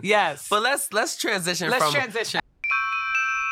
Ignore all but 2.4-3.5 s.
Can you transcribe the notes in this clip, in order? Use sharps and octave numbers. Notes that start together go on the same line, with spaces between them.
D7
C#6 E6 G6 D#7
D#7
E7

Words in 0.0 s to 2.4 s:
Yes. But let's let's transition Let's from transition.